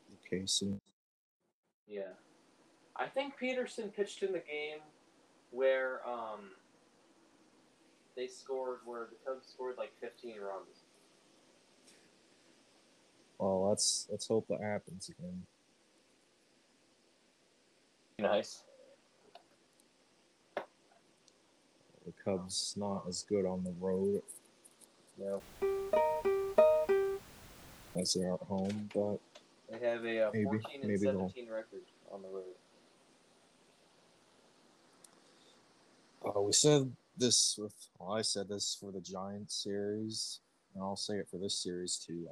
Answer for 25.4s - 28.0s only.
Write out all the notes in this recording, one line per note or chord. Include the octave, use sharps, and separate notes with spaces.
G4
A#4 D#5
G4
A#4 D#5
G4